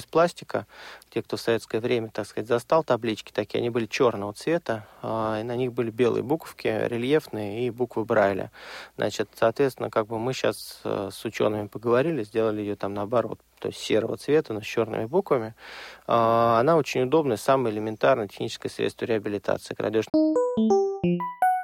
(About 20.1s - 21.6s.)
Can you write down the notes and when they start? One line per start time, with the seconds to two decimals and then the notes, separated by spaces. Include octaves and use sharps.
20.14 D#4
20.36 B4
20.57 A3
20.70 G4
21.04 F3
21.20 B5
21.42 F#5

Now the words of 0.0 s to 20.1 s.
из пластика. Те, кто в советское время, так сказать, застал таблички такие, они были черного цвета, а, и на них были белые буковки, рельефные и буквы Брайля. Значит, соответственно, как бы мы сейчас э, с учеными поговорили, сделали ее там наоборот, то есть серого цвета, но с черными буквами. А, она очень удобная, самое элементарное техническое средство реабилитации. Кладешь